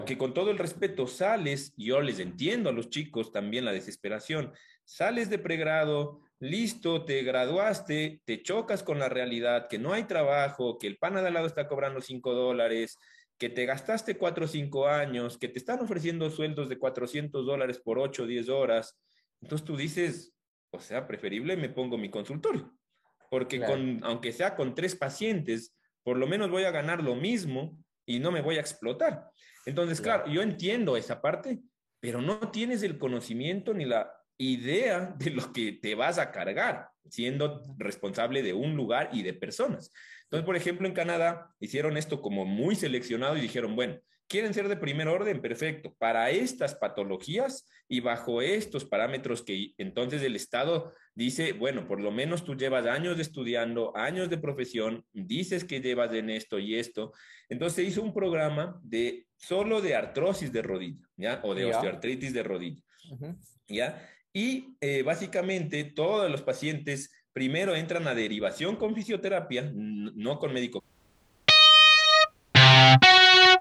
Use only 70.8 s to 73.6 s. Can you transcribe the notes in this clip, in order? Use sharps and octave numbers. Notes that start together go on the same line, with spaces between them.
D#5
C3
F#4